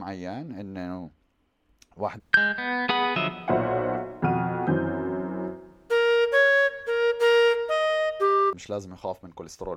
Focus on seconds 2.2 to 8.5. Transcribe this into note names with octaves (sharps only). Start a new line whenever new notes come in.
G#3 G6
B3
B3 G#4 F#5 B5
D3 F3 F#3 D#5 E5
B1 A#2 C5 C#5 E5 F#5
F2 B2 F#4 F6 D#7
F#2 E3 C4 G6
A#4
C#5
A#4
A#4
D#5
G4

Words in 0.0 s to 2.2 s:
معين إنه واحد